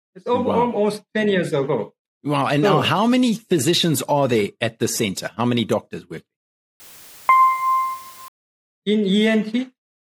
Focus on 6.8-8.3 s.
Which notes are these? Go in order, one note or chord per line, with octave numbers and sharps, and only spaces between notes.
C6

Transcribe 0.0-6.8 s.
It's al- Wow. almost 10 years ago. Wow. And So- now, how many physicians are there at the center? How many doctors work?